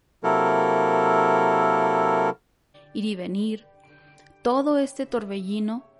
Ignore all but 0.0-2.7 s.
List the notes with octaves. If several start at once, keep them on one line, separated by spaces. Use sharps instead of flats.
C3 F#3 A#3 E4 A4 A#4